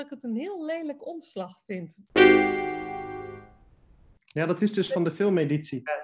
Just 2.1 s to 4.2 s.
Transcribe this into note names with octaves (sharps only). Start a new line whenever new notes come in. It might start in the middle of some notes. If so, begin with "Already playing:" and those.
G#1 G#2 F#4 G4 G5 C7